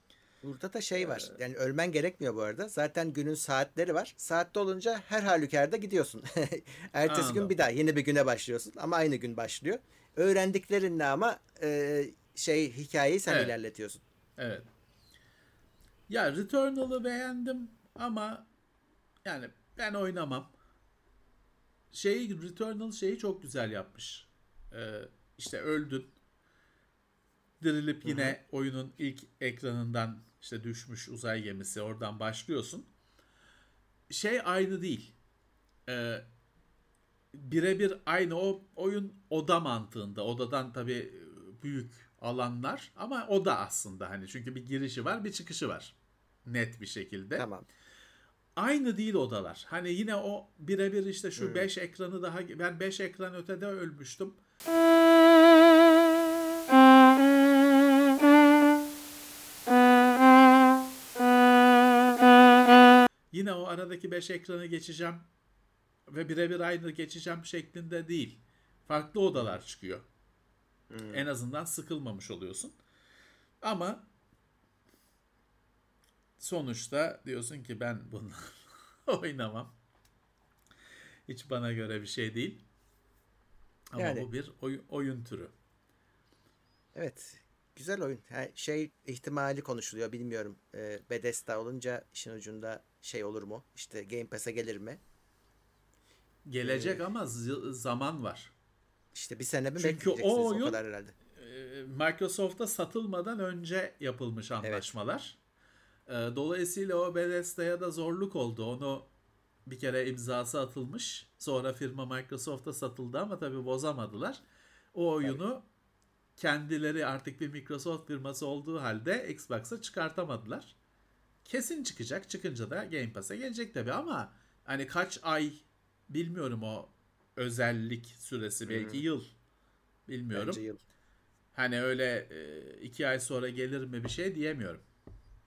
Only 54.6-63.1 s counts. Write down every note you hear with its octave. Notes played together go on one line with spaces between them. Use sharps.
E4
C4
C#4
D4
B3
C4
B3
B3
B3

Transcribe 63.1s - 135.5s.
Yine o aradaki 5 ekranı geçeceğim ve birebir aynı geçeceğim şeklinde değil. Farklı odalar çıkıyor. En azından sıkılmamış oluyorsun. Ama sonuçta diyorsun ki ben bunu oynamam. Hiç bana göre bir şey değil. Ama Yani- bu bir oy- oyun türü. Evet. Güzel oyun. Ha, şey ihtimali konuşuluyor bilmiyorum. E, Bethesda olunca işin ucunda şey olur mu? İşte Game Pass'e gelir mi? Gelecek ama z- zaman var. İşte bir sene mi Çünkü o o, oyun- kadar herhalde. Ee, Microsoft'a satılmadan önce yapılmış anlaşmalar. Ee, Dolayısıyla o Bethesda'ya da zorluk oldu. Onu bir kere imzası atılmış. Sonra firma Microsoft'a satıldı ama tabii bozamadılar. O oyunu kendileri artık bir Microsoft firması olduğu halde Xbox'a çıkartamadılar. Kesin çıkacak. Çıkınca da Game Pass'a gelecek tabii ama hani kaç ay bilmiyorum o özellik süresi belki yıl bilmiyorum. Bence yıl. Hani öyle e, iki ay sonra gelir mi bir şey diyemiyorum.